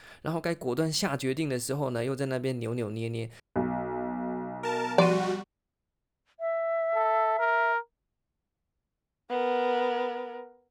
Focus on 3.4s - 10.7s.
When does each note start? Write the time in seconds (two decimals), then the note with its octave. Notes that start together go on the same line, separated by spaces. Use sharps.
3.56 B1
4.63 A#4 A5
4.98 F3 G3 F#4 D5 C6 D#7
6.40 E5
6.95 A4
7.39 A#4
9.30 B3 A#4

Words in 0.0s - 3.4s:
然后该果断下决定的时候呢，又在那边扭扭捏捏。